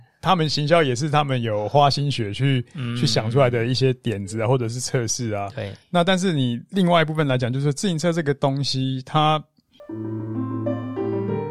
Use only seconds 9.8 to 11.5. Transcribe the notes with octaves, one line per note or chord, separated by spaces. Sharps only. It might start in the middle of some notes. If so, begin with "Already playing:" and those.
Already playing: D5
A2
A2
A2
C4
A2
C4 D5
C4
A2 G4
G3
D3 A#4